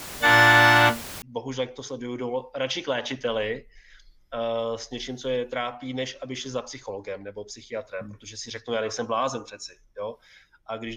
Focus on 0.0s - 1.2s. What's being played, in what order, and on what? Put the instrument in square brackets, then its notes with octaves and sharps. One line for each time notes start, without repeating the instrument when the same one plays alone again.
[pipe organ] A#2 D4 F#5 A5 A6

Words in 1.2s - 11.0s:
bohužel to sledují, jdou radši k léčiteli s něčím, co je trápí, než aby šli za psychologem nebo psychiatrem, hmm. protože si řeknou, já nejsem blázen přeci. Jo? A když